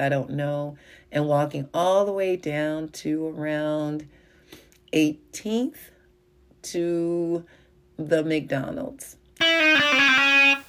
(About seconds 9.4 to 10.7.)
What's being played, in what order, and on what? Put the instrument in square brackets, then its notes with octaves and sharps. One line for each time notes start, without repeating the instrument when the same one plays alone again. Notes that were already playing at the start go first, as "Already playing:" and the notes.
[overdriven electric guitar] E4
D#4
C#4
D4
C4
C#4
C4
C#4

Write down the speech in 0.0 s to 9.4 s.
I don't know, and walking all the way down to around 18th to the McDonald's.